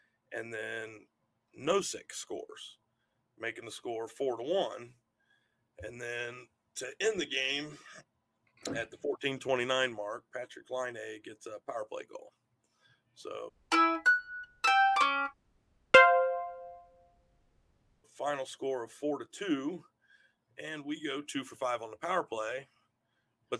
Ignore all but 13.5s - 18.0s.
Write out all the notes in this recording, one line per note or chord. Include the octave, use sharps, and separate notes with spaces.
E4 G#5 E6
F#6
G5 E6
C#4 D6
C5 F5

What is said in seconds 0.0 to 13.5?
and then Nosek scores, making the score four to one. And then to end the game at the 14:29 mark, Patrik Laine gets a power play goal. So